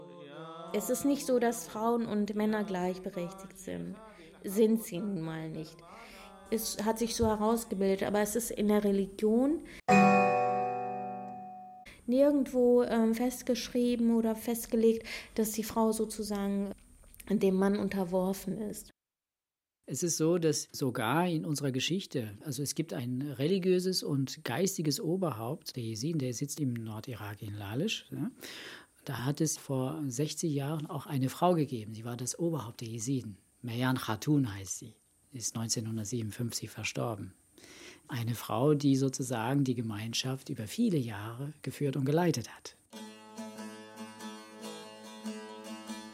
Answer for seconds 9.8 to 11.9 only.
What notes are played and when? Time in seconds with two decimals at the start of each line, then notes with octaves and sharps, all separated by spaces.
9.89 B2 G3 F#4 F#5 D#7